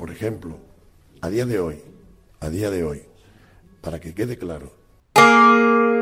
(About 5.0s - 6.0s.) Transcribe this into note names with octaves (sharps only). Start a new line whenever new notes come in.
A#3 G#4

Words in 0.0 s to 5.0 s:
por ejemplo, a día de hoy, a día de hoy, para que quede claro,